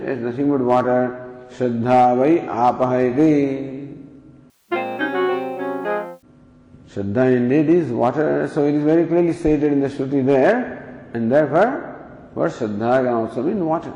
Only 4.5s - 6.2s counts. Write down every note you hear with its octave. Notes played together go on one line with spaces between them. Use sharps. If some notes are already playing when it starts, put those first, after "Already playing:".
A#2 G#3 C4 F4
C3 F#3 C#4 D#4
F#3 F#4
C3 F#3 C4
C3 F#3 C#4
F3 G#3 C4 G#4